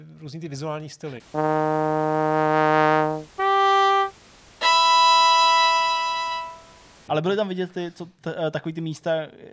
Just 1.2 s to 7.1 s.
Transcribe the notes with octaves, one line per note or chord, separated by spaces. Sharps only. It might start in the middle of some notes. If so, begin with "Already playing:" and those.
D#3
G4
E5 B5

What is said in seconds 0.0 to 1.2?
různý ty vizuální styly.